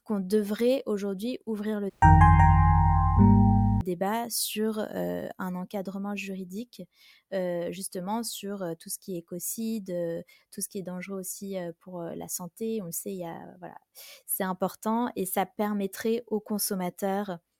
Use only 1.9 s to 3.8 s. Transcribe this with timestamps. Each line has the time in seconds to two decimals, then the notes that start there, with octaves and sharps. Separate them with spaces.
2.02 G1 F2 D#3 G5 A#5
2.21 G#5 C6
2.39 G5 A#5
3.16 G#1 G#2 G3 A#3